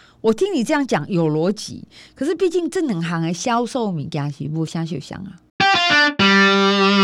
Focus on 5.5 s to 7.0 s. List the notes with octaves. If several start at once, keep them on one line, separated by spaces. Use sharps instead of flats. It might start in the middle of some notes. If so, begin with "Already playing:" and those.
G4
F4
D4
G3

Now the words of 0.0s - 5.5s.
我听你这样讲有逻辑，可是毕竟这两行的销售物件是不相相像啊。